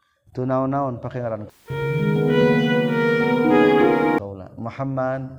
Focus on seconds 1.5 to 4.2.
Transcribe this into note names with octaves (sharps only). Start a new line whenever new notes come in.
C#3 A#4
C#3
D#3
G#3
B3
A#3 B4
F#3
A#3
A#4
B3
D#4
C#4 G#4
C#4
F4 A#4
D#4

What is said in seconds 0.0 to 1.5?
Tu naon-naon pake ngaran